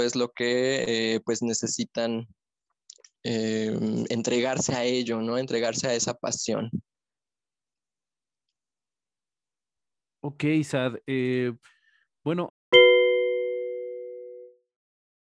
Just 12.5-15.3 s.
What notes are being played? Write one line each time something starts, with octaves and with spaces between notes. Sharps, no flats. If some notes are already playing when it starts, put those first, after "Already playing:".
F#4 B4 C7 G7